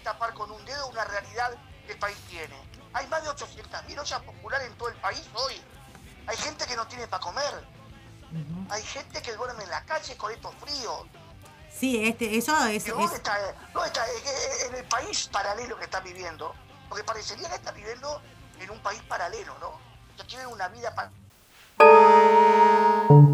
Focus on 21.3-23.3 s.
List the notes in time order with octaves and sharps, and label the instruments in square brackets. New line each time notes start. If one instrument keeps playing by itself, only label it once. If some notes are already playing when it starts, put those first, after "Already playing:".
[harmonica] G#3 A3 [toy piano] A4 D5 A5 [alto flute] A#5
[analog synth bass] D3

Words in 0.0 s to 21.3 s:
tapar con un dedo una realidad que el país tiene. Hay más de 800.000 ollas populares en todo el país hoy. Hay gente que no tiene para comer. Hay gente que duerme en la calle con estos fríos. sí, este, eso es, ¿Y dónde es- está, dónde está? En el país paralelo que está viviendo. Porque parecería que está viviendo en un país paralelo, ¿no? Que tienen una vida pa-